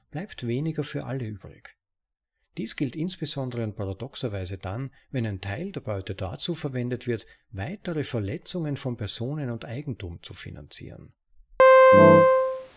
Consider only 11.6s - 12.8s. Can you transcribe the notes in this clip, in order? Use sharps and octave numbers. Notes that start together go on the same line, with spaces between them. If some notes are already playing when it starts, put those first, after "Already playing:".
Already playing: C5
G2 E3 A3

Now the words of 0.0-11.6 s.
bleibt weniger für alle übrig. Dies gilt insbesondere und paradoxerweise dann, wenn ein Teil der Beute dazu verwendet wird, weitere Verletzungen von Personen und Eigentum zu finanzieren.